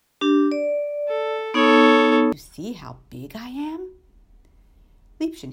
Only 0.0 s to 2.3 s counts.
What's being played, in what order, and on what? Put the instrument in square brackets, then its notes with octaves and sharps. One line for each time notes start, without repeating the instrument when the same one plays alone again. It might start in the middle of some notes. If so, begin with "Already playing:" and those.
[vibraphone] D4 G4
D5
[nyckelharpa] A4
[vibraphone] B3 D#4 [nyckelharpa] A4 C#5